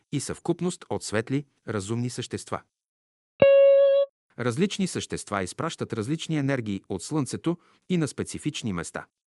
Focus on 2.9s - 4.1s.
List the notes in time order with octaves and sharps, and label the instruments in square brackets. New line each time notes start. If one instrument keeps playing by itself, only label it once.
[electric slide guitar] C#5